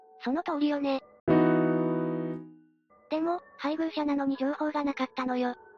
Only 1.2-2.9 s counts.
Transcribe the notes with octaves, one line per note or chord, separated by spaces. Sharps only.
E3 B3 D#4 F#4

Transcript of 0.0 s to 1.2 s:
その通りよね。